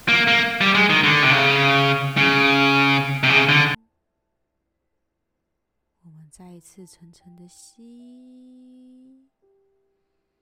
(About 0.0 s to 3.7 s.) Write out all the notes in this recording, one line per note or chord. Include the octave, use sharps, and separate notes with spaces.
A#3
A#3
G3
G#3
D#3
D3
C3
C#3
C#3
C3
C#3
D3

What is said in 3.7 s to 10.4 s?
我们再一次沉沉的吸，